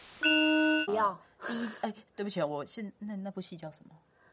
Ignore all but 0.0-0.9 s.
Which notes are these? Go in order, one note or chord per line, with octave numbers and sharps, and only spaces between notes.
D#4 F#6 E7 F7